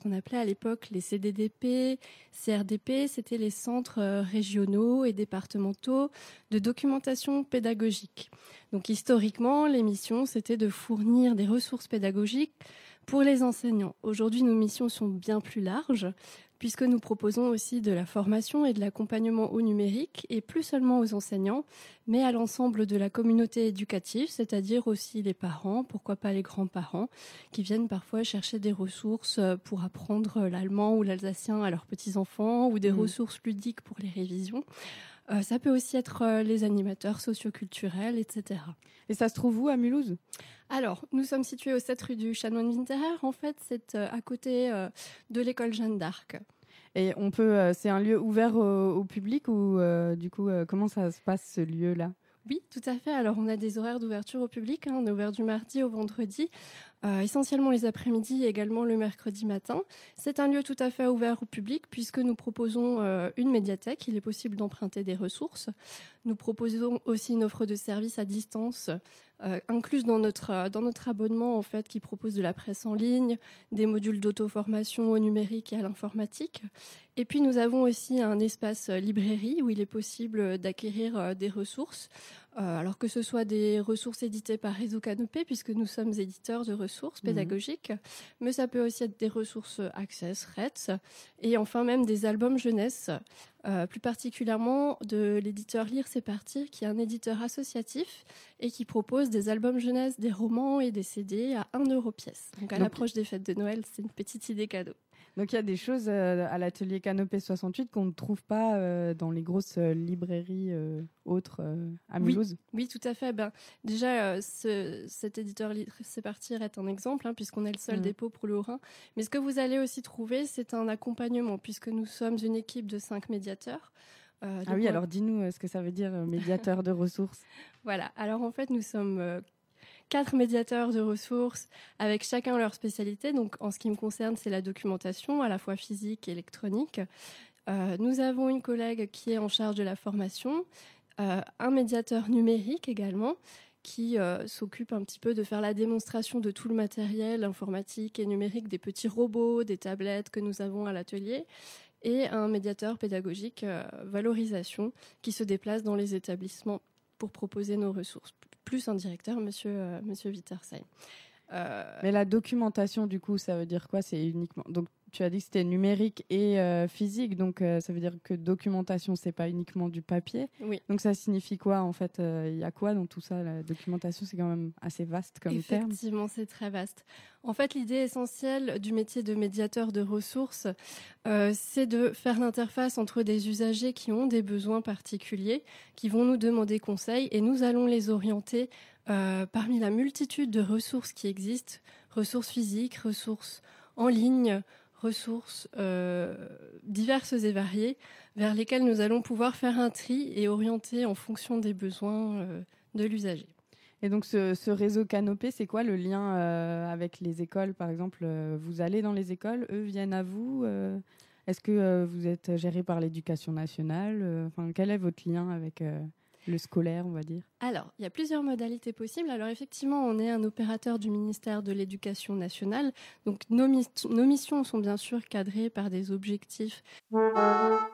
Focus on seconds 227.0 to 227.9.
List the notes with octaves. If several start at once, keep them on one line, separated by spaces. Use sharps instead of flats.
A3
G#3 F#4 A4
A3
A4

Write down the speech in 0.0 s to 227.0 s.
qu'on appelait à l'époque les CDDP, CRDP. C'était les centres euh, régionaux et départementaux de documentation pédagogique. Donc historiquement, l'émission, c'était de fournir des ressources pédagogiques pour les enseignants. Aujourd'hui, nos missions sont bien plus larges puisque nous proposons aussi de la formation et de l'accompagnement au numérique, et plus seulement aux enseignants, mais à l'ensemble de la communauté éducative, c'est-à-dire aussi les parents, pourquoi pas les grands-parents, qui viennent parfois chercher des ressources pour apprendre l'allemand ou l'alsacien à leurs petits-enfants, ou des mmh. ressources ludiques pour les révisions. Euh, ça peut aussi être euh, les animateurs socioculturels, etc. Et ça se trouve où à Mulhouse? Alors, nous sommes situés au 7 rue du Chanoine Winterer. En fait, c'est euh, à côté de l'école Jeanne d'Arc. Et on peut, c'est un lieu ouvert au, public ou du coup, comment ça se passe ce lieu-là? Oui, tout à fait. Alors, on a des horaires d'ouverture au public. Hein. On est ouvert du mardi au vendredi, euh, essentiellement les après-midi et également le mercredi matin. C'est un lieu tout à fait ouvert au public puisque nous proposons euh, une médiathèque. Il est possible d'emprunter des ressources. Nous proposons aussi une offre de services à distance euh, incluse dans notre euh, dans notre abonnement en fait qui propose de la presse en ligne, des modules d'auto-formation au numérique et à l'informatique. Et puis nous avons aussi un espace euh, librairie où il est possible d'acquérir des ressources, alors que ce soit des ressources éditées par Réseau Canopé puisque nous sommes éditeurs de ressources mhm. pédagogiques, mais ça peut aussi être des ressources Access, RETS et enfin même des albums jeunesse euh, plus particulièrement de l'éditeur Lire c'est partir, qui est un éditeur associatif et qui propose des albums jeunesse, des romans et des CD à 1 euro pièce. Donc à l'approche des fêtes de Noël, c'est une petite idée cadeau. Donc il y a des choses euh, à l'atelier Canopée 68 qu'on ne trouve pas euh, dans les grosses euh, librairies autres à Mulhouse. Oui, tout à fait. Ben, déjà, ce, cet éditeur C'est Partir est un exemple, hein, puisqu'on est le seul mmh. dépôt pour le Haut-Rhin. Mais ce que vous allez aussi trouver, c'est un accompagnement, puisque nous sommes une équipe de cinq médiateurs. ah oui, alors dis-nous ce que ça veut dire médiateur de ressources. Voilà, alors en fait, nous sommes quatre médiateurs de ressources avec chacun leur spécialité. Donc, en ce qui me concerne, c'est la documentation, à la fois physique et électronique. Euh, nous avons une collègue qui est en charge de la formation, euh, un médiateur numérique également, qui euh, s'occupe un petit peu de faire la démonstration de tout le matériel informatique et numérique, des petits robots, des tablettes que nous avons à l'atelier, et un médiateur pédagogique valorisation qui se déplace dans les établissements pour proposer nos ressources plus un directeur, Monsieur euh, Monsieur. Euh... Mais la documentation, du coup, ça veut dire quoi? C'est uniquement donc tu as dit que c'était numérique et euh, physique, donc euh, ça veut dire que documentation, c'est pas uniquement du papier. Oui. Donc ça signifie quoi en fait euh, Il y a quoi dans tout ça La documentation, c'est quand même assez vaste comme terme. Effectivement, c'est très vaste. En fait, l'idée essentielle du métier de médiateur de ressources, c'est de faire l'interface entre des usagers qui ont des besoins particuliers, qui vont nous demander conseil, et nous allons les orienter parmi la multitude de ressources qui existent, ressources physiques, ressources en ligne, ressources euh, diverses et variées vers lesquelles nous allons pouvoir faire un tri et orienter en fonction des besoins euh, de l'usager. Et donc ce, ce réseau Canopé, c'est quoi le lien euh, avec les écoles? Par exemple, euh, vous allez dans les écoles, eux viennent à vous euh, Est-ce que vous êtes géré par l'éducation nationale? Enfin, quel est votre lien avec le scolaire, on va dire Alors, il y a plusieurs modalités possibles. Alors effectivement, on est un opérateur du ministère de l'Éducation nationale. Donc nos, nos, missions sont bien sûr cadrées par des objectifs